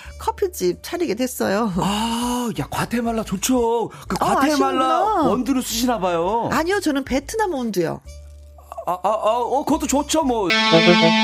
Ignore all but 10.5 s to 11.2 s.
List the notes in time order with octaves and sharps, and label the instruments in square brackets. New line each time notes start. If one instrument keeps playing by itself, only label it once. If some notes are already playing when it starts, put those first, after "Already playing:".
Already playing: [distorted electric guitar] A3
[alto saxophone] E3
F3
E3